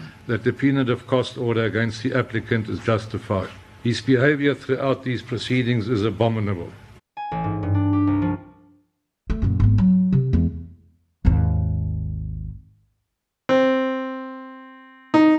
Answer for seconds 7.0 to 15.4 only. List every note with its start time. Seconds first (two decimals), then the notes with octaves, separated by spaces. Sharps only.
7.17 G#5
7.31 A1
7.44 G#2
7.63 G2
7.74 D4
7.93 G4
8.07 C2
8.22 F3
9.30 A3
9.42 F#2 A#2
9.60 G#1 B3
9.78 F#3
10.13 C3
10.33 E2 G#3
11.25 G#1 D#2
13.49 C4
15.14 D#4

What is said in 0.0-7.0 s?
that the punitive cost order against the applicant is justified. His behavior throughout these proceedings is abominable.